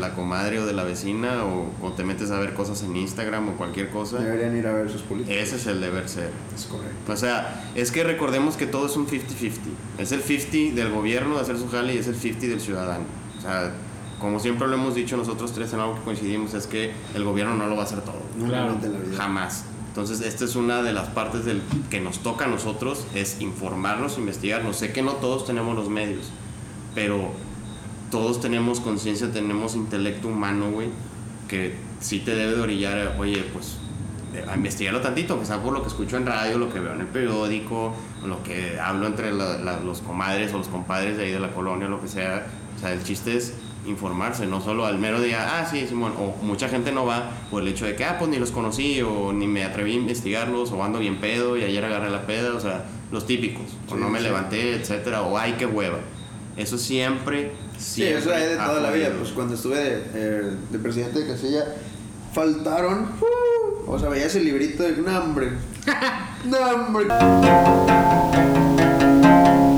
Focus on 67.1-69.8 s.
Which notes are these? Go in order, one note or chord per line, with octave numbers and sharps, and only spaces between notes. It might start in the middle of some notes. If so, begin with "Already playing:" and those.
Already playing: A#2 A#3
F#2
C#3 F3 A3 C4
F#2
C#3 F3 A3 C4
E2
C#3 E3
E2
C#3 E3
C#3
F3 G#3 C4
C#3